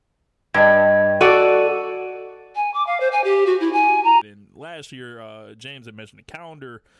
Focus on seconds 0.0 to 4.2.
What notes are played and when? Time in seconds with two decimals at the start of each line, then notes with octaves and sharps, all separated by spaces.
0.54 G2 D#5 G#6
1.21 F#4 A4 D5 D#7
2.55 G#5
2.74 D6
2.86 F5
3.00 C5
3.12 G#5
3.24 G4
3.46 F#4
3.60 E4
3.73 G#5
4.04 A#5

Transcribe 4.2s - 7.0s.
And last year, uh, James had mentioned the calendar